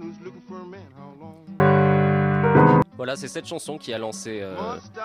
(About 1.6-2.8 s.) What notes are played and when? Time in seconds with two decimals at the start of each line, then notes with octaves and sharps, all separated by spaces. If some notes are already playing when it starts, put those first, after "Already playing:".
Already playing: G2 D3 G3 C#5
2.43 A#4
2.55 E2 C3 D#3 G#3 B3 B4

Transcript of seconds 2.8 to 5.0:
Voilà, c'est cette chanson qui a lancé euh,